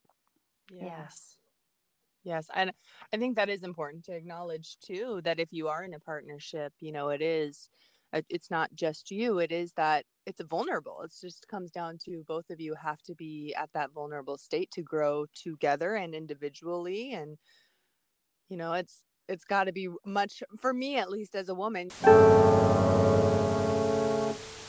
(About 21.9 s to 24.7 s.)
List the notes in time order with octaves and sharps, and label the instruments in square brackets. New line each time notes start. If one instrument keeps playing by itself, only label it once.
[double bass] G#1 F#2 [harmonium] C#3 A3 C#4 [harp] A4 G5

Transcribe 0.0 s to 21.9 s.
yes. Yes and i think that is important to acknowledge too that if you are in a partnership you know it is Uh, it's not just you it is that it's vulnerable. It just comes down to both of you have to be at that vulnerable state to grow together and individually and you know it's it's got to be much for me at least as a woman